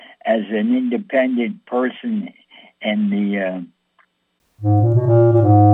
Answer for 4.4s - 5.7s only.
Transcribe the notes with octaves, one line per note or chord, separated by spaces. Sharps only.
G#2
A#2
B2
A#2
A#2
G#2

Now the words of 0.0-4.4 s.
as an independent person in the uh,